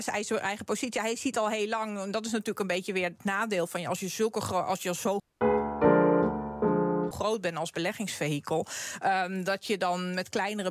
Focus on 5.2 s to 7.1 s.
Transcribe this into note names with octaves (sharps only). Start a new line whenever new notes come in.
D2 G#4 B4
D3 F3 G#3 A#4 D5
D2
D3 F3 G#3